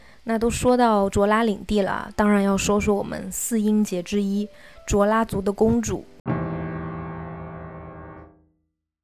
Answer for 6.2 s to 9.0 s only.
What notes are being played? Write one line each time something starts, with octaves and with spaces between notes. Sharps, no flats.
D#1 G#1 E2